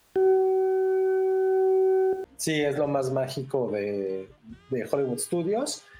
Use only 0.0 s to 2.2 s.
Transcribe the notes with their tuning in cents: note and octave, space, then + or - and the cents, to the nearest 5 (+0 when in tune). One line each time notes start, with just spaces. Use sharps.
F#4 +40